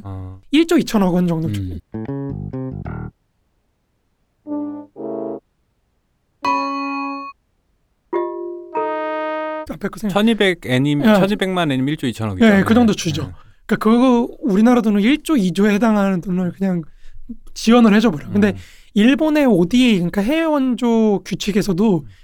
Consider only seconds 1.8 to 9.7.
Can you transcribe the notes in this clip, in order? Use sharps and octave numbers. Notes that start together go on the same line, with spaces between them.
A2
C#3
G1
C3
G1
D#1
G#2 D4
C#3 A3 E4 G4 A#4
C#4 B5 C#6
F4 G4 D#5
D#4 A4 A#5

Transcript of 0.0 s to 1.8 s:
아. 1조 2천억 원 정도 주, 음.